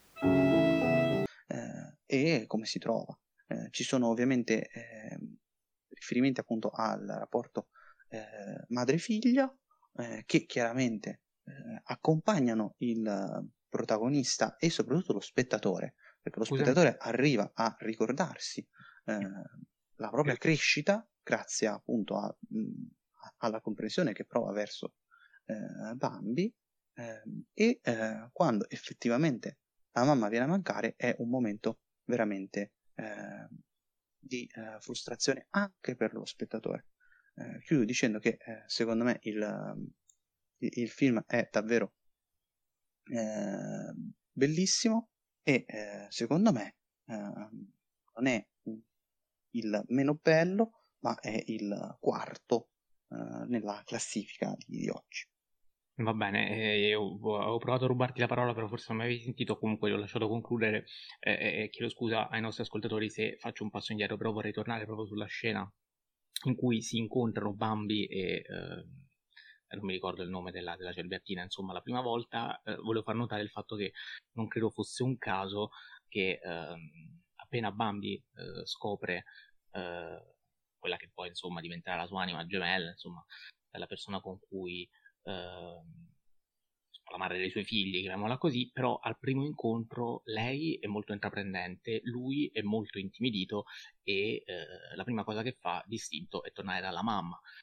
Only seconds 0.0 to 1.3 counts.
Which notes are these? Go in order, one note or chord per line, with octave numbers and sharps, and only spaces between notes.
D2 C#3 F#3 C#4 E5
E3 A3 C#4 E4
C#3 E3 B3
D3 G3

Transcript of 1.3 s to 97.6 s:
eh, e come si trova. Eh, ci sono ovviamente ehm, riferimenti appunto al rapporto eh, madre-figlia eh, che chiaramente accompagnano il protagonista e soprattutto lo spettatore, perché lo spettatore arriva a ricordarsi la propria crescita grazie appunto a mh, alla comprensione che prova verso eh, Bambi eh, e eh, quando effettivamente la mamma viene a mancare è un momento veramente eh, di eh, frustrazione anche per lo spettatore. Eh, chiudo dicendo che secondo me il, il, film è davvero bellissimo e secondo me non è il meno bello ma è il quarto eh, nella classifica di, di, oggi. Va bene, eh, ho provato a rubarti la parola, però forse non mi avevi sentito, comunque l'ho lasciato concludere eh, chiedo scusa ai nostri ascoltatori se faccio un passo indietro, però vorrei tornare proprio sulla scena in cui si incontrano Bambi e... Eh, non mi ricordo il nome della, della cerbiattina, insomma, la prima volta eh, volevo far notare il fatto che non credo fosse un caso che eh, appena Bambi eh, scopre eh, quella che poi insomma diventerà la sua anima gemella, insomma, la persona con cui eh, la madre dei suoi figli, chiamiamola così, però al primo incontro lei è molto intraprendente, lui è molto intimidito e eh, la prima cosa che fa distinto è tornare dalla mamma.